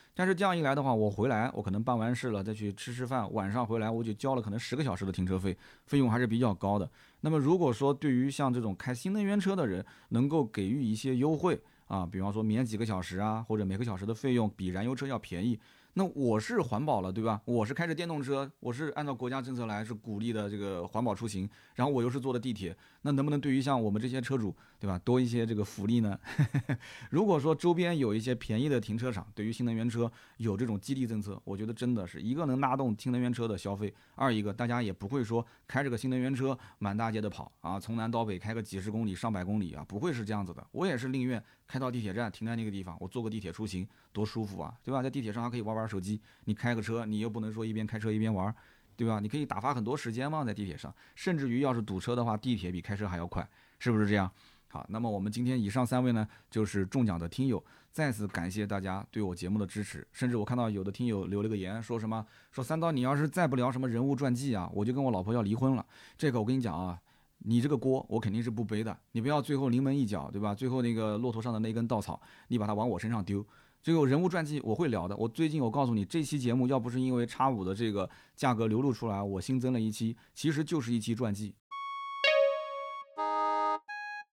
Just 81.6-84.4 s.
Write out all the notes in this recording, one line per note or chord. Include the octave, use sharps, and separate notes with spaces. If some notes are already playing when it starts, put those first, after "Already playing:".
C#6
C#5 D#5
D#4 G#4
G#5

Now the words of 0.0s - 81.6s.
但是这样一来的话，我回来我可能办完事了再去吃吃饭，晚上回来我就交了可能十个小时的停车费，费用还是比较高的。那么如果说对于像这种开新能源车的人，能够给予一些优惠啊，比方说免几个小时啊，或者每个小时的费用比燃油车要便宜，那我是环保了，对吧？我是开着电动车，我是按照国家政策来，是鼓励的这个环保出行。然后我又是坐的地铁，那能不能对于像我们这些车主，对吧，多一些这个福利呢？如果说周边有一些便宜的停车场，对于新能源车有这种激励政策，我觉得真的是一个能拉动新能源车的消费，二一个大家也不会说开着个新能源车满大街的跑啊，从南到北开个几十公里、上百公里啊，不会是这样子的。我也是宁愿开到地铁站停在那个地方，我坐个地铁出行多舒服啊，对吧？在地铁上还可以玩玩。手机，你开个车，你又不能说一边开车一边玩，对吧？你可以打发很多时间嘛，在地铁上，甚至于要是堵车的话，地铁比开车还要快，是不是这样？好，那么我们今天以上三位呢，就是中奖的听友，再次感谢大家对我节目的支持。甚至我看到有的听友留了个言，说什么说三刀，你要是再不聊什么人物传记啊，我就跟我老婆要离婚了。这个我跟你讲啊，你这个锅我肯定是不背的，你不要最后临门一脚，对吧？最后那个骆驼上的那根稻草，你把它往我身上丢。最后人物传记我会聊的。我最近我告诉你，这期节目要不是因为叉五的这个价格流露出来，我新增了一期，其实就是一期传记。